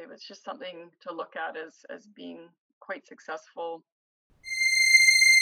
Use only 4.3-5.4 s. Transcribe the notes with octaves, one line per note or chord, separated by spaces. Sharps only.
C7